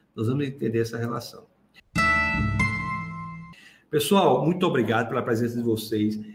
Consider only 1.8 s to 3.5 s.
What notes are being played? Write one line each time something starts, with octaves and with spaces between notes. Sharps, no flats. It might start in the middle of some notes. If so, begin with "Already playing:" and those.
D#2 A3 D4 E5
C2 G#2
E3 C6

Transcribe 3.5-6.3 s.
Pessoal, muito obrigado pela presença de vocês.